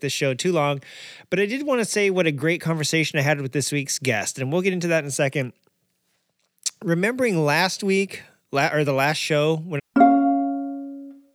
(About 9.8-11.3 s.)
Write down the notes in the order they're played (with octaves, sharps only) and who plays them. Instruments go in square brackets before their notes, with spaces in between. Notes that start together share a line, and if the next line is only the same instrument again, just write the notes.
[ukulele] C#4 F5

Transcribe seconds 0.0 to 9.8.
this show too long. But I did want to say what a great conversation I had with this week's guest, and we'll get into that in a second. Remembering last week, la- or the last show, when